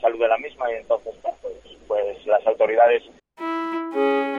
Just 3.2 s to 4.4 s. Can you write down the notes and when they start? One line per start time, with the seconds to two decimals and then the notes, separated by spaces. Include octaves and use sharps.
3.39 E4
3.94 C#4 G#4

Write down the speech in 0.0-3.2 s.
salud de la misma y entonces pues, pues las autoridades